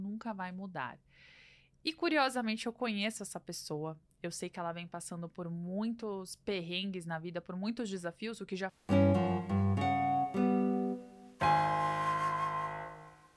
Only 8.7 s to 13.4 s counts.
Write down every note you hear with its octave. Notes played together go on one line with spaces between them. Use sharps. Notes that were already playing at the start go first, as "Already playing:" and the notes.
G2 E3 C#4 E4
F#2 F3
G2
C#3 F#5
G3 B3
G#1 G#5 C6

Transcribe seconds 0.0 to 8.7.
nunca vai mudar. E curiosamente eu conheço essa pessoa, eu sei que ela vem passando por muitos perrengues na vida, por muitos desafios, o que já